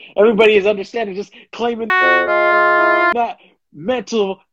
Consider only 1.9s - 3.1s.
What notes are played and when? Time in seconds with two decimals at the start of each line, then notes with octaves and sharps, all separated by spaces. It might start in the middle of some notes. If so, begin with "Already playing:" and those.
Already playing: F#4
2.01 F2
2.27 G#3 F4
2.53 G#3
2.78 E4